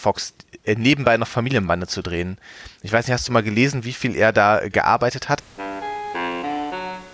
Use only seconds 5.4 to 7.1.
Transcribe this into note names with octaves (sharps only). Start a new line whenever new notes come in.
G2
G#4
F2
D3
F#3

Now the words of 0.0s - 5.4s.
Fox, äh, nebenbei noch Familienbande zu drehen. Ich weiß nicht, hast du mal gelesen, wie viel er da gearbeitet hat?